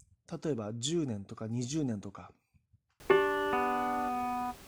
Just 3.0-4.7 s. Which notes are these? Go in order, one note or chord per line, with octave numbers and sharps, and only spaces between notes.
D4 G4
B3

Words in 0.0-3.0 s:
例えば10年とか20年とか、